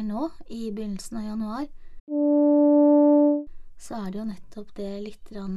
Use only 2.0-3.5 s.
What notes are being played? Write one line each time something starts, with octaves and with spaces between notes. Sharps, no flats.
D4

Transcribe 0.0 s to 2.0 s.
nå, i begynnelsen av januar,